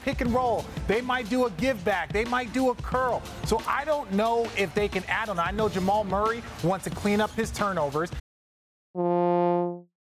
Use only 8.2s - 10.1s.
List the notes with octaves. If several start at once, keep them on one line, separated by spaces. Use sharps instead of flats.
F3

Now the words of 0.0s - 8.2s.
pick and roll. They might do a give back. They might do a curl. So I don't know if they can add on. I know Jamal Murray wants to clean up his turnovers